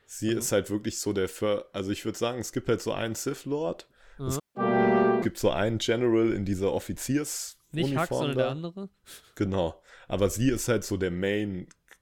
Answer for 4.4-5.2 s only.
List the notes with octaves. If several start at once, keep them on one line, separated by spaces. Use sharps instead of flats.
B2 G3 A3 A#3 G4